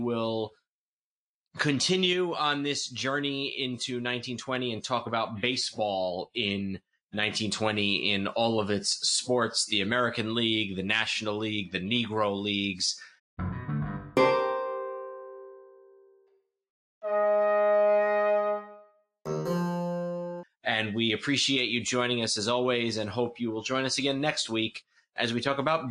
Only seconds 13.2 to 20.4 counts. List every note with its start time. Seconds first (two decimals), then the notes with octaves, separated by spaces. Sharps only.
13.38 F1 F#2 E3
13.52 B2
13.68 D3 A3
13.81 G1 G2
14.17 G4 A#4 C5
17.05 G#3 D#5
19.26 D#2
19.46 F3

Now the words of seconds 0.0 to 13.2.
will continue on this journey into 1920 and talk about baseball in 1920 in all of its sports, the American League, the National League, the Negro Leagues.